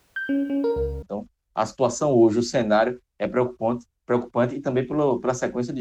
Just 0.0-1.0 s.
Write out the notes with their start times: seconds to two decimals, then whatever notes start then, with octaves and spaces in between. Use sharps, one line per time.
0.16 G6
0.29 C#4
0.50 C#4
0.64 A#4
0.76 C#2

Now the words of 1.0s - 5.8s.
Então, a situação hoje, o cenário é preocupante, preocupante e também pela, pela sequência de